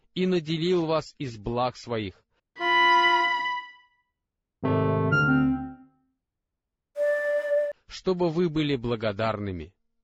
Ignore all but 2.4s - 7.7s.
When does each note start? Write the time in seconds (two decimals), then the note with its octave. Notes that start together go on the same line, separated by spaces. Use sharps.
2.60 F4 B5
4.63 G#1 C3 A3
5.12 D2 F6
5.26 C4
6.97 D5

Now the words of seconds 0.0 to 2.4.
и наделил вас из благ своих,